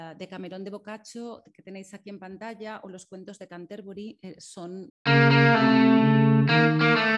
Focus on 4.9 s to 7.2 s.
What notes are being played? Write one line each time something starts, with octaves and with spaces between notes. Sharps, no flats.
C#3 A#3
A#3
C3 A3
C#3
D#3 A#3
A#3
A3